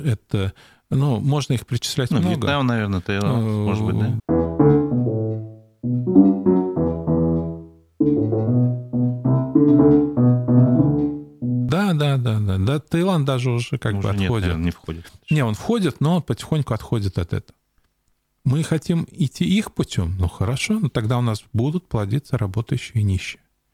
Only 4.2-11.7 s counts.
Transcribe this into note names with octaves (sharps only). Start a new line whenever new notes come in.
E2 E3
D2 D3
B2
A2
B2
F#3
G2 G3
F#2 F#3
E2 E3
E2 E3
D2 D3
A2
A2
B2
B2
C2 C3
D3
C3
D2 D3
B2
B2
C3
B2
E3
D2 D3
B2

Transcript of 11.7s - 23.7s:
да? Да, да, да, да. да Таиланд даже уже как уже бы отходит. Нет, наверное, не входит. Не, он входит, но потихоньку отходит от этого мы хотим идти их путем, ну хорошо, но тогда у нас будут плодиться работающие нищие.